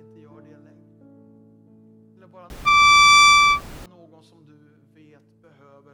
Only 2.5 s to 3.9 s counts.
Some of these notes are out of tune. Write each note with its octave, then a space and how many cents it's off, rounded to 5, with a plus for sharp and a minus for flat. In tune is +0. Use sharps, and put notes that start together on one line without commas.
D6 -15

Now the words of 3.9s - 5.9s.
någon som du vet behöver